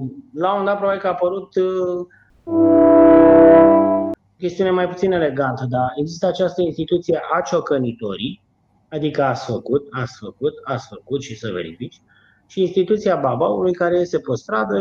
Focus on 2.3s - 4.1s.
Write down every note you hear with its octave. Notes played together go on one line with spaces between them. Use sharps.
G2 E4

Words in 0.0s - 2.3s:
la un dat probabil că a apărut uh,